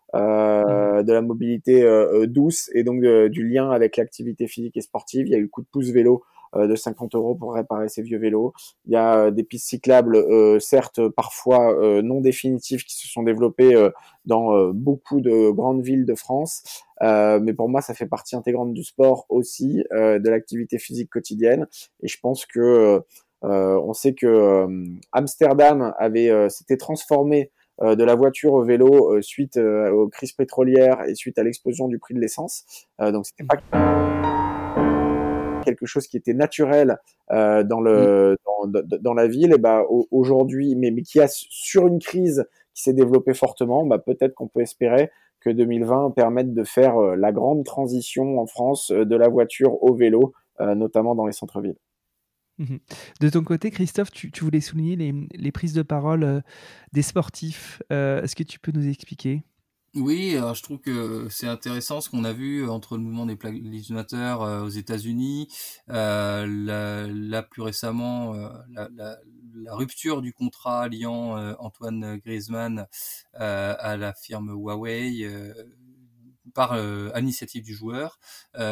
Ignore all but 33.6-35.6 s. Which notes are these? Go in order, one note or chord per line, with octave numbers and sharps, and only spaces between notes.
F#1 F2 D3
A#5
E1 D2 D3 F3 A3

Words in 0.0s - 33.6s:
Euh, de la mobilité douce et donc du lien avec l'activité physique et sportive. Il y a eu le coup de pouce vélo euh, de 50 euros pour réparer ces vieux vélos. Il y a euh, des pistes cyclables, euh, certes parfois non définitives, qui se sont développées dans beaucoup de grandes villes de France. mais pour moi, ça fait partie intégrante du sport aussi, de l'activité physique quotidienne. Et je pense que on sait que Amsterdam avait s'était transformé euh, de la voiture au vélo euh, suite euh, aux crises pétrolières et suite à l'explosion du prix de l'essence. donc c'était pas mhm.